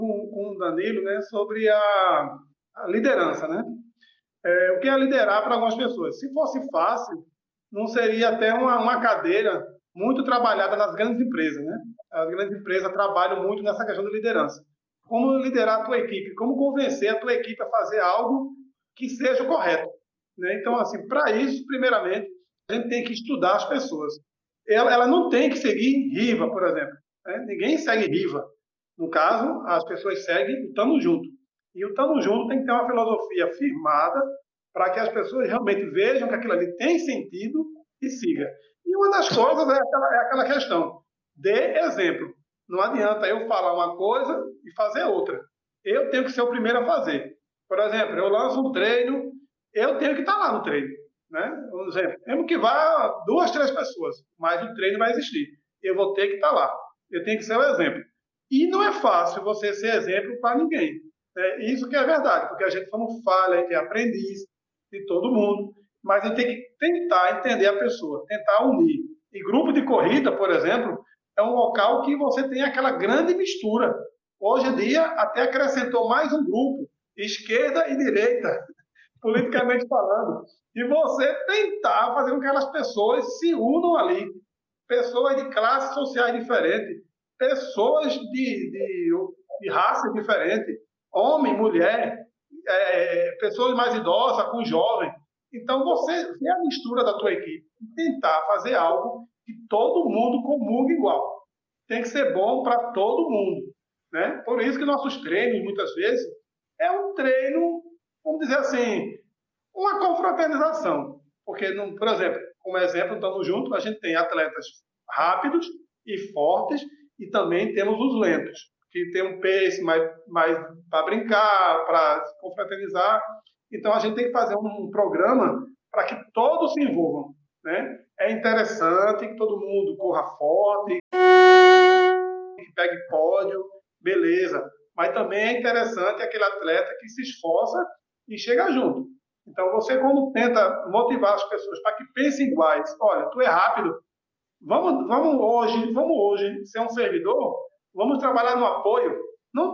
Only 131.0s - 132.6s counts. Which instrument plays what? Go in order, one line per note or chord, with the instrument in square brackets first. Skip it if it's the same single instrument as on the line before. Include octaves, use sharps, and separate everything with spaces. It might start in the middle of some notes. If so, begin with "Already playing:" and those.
[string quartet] F#4